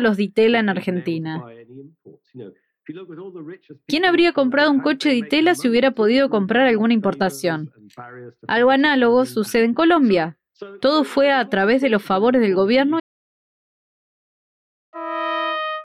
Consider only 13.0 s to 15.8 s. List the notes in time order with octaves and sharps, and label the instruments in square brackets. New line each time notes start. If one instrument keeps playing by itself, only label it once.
[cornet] E4 [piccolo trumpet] D#5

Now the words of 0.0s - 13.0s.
los Ditela en Argentina? ¿Quién habría comprado un coche de Itela si hubiera podido comprar alguna importación? Algo análogo sucede en Colombia. Todo fue a través de los favores del gobierno